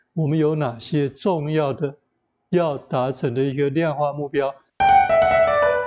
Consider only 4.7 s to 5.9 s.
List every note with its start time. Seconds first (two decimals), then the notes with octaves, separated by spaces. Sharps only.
4.80 G5
4.89 F#5
5.09 E5
5.22 F#5
5.31 E5
5.47 D5
5.62 B4